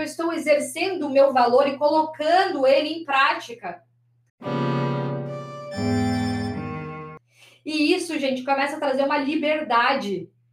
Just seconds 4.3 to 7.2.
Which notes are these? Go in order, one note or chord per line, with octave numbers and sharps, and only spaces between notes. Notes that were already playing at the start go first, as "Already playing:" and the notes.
A#2 C#3 F3 G3 B3
D5
E2 G#2 G5 A6
D#3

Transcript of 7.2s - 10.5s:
E isso, gente, começa a trazer uma liberdade